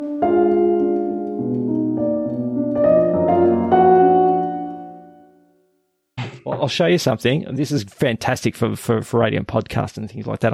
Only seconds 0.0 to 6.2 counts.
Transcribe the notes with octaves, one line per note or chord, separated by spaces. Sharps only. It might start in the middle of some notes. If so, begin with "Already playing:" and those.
Already playing: D4
G#3 F4 F5
F4
D4
G#3
B2
D#4
A#3 D5
B2
D4
D5
F3 D#5
F#2
F4 F5
A#3
F3 F#4 F#5
D4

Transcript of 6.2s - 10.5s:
Well, I'll show you something. This is fantastic for, for, for radio and podcast and things like that.